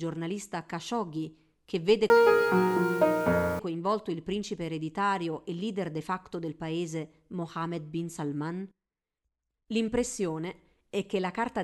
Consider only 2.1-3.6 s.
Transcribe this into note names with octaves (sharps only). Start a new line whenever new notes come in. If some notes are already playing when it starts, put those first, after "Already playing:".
Already playing: A#3 A#4
G#4
F#3
F3
D#4
F2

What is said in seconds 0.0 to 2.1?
giornalista Khashoggi, che vede